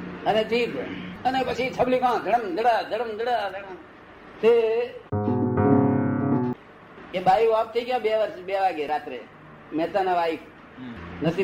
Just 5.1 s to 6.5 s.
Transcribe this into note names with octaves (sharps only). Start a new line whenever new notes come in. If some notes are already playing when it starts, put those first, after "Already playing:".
G#2
B2
B2
G#2
C#3
B2
C#3
B2